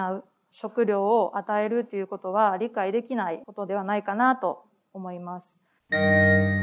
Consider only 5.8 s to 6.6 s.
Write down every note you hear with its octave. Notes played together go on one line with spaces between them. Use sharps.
G2 D#3 A#6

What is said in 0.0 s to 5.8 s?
う食料を与えるということは理解できないことではないかなと思います。